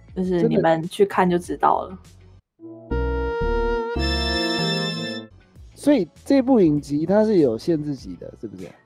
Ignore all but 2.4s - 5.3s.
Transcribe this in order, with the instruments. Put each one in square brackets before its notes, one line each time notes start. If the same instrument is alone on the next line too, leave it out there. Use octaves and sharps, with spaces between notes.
[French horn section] A#2 E4
[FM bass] B1 [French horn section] E3 C#4 [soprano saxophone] A#4
[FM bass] D1 [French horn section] A#3 B3 F4
[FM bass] C#2 [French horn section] F3 E4 [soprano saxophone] A#3 [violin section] C5 E6 A6
[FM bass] E3 [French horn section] G#3 G4
[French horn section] A2 A#3